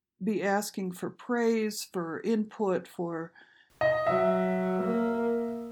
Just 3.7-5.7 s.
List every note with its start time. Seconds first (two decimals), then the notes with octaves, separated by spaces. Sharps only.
3.81 D#5
4.07 F#3 E5
4.83 A#3